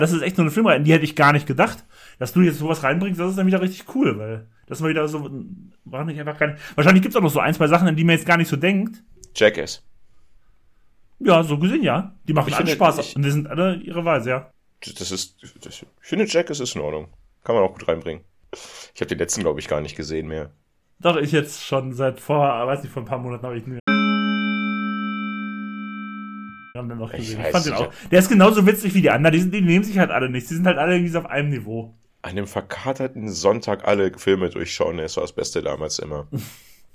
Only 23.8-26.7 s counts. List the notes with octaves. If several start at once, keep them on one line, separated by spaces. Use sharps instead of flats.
G#3 C#4 E6 G6 D7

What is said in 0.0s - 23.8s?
das ist echt so eine Filmreihe, die hätte ich gar nicht gedacht. Dass du jetzt sowas reinbringst, das ist dann wieder richtig cool, weil das mal wieder so, war nicht einfach gar Wahrscheinlich gibt's auch noch so ein, zwei Sachen, an die man jetzt gar nicht so denkt. Jackass. Ja, so gesehen, ja. Die machen Ich alle finde, Spaß ich- und die sind alle ihre Weise, ja. Das ist, das, ich finde Jackass ist in Ordnung. Kann man auch gut reinbringen. Ich habe den letzten, glaube ich, gar nicht gesehen mehr. Doch, ich jetzt schon seit vor, weiß nicht, vor ein paar Monaten habe ich den